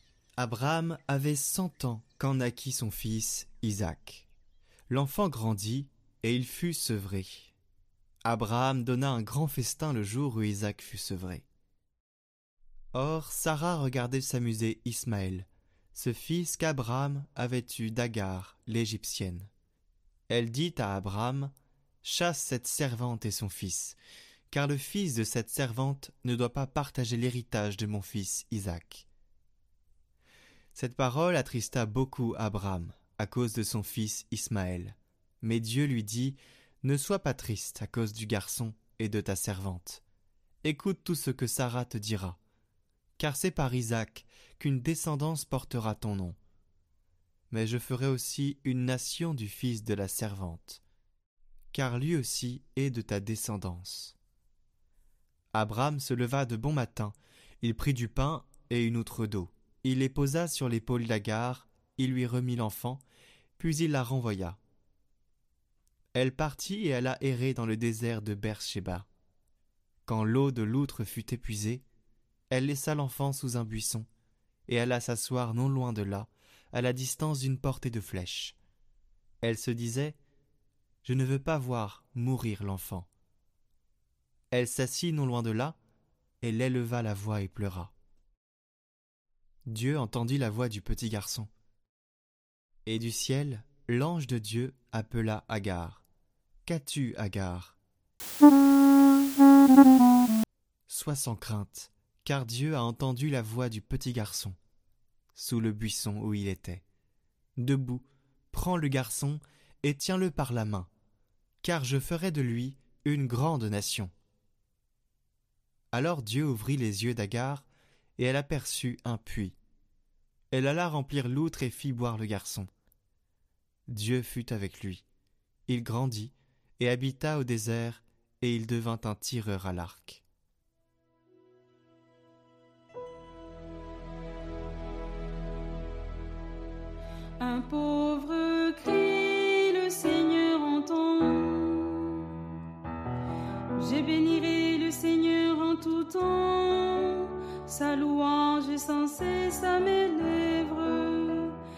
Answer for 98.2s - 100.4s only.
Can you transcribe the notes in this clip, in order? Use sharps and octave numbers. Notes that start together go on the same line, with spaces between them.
D4
C#4
C#4
C4
C#4
C4
B3
A3